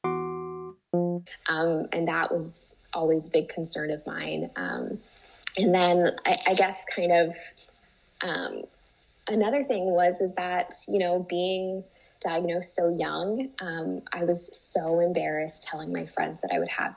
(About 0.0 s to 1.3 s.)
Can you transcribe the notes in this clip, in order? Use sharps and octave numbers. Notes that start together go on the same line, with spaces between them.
E2 F#4 C6 D6
F3